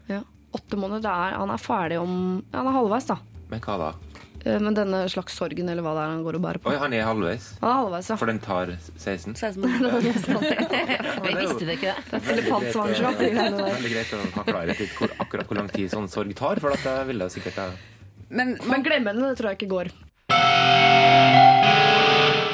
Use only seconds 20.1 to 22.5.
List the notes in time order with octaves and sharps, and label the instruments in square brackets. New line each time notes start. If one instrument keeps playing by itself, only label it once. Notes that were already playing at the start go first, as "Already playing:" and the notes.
[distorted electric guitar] C3 F#5 [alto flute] F5 [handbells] E6
[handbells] F#5 G5
[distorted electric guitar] D3 G#3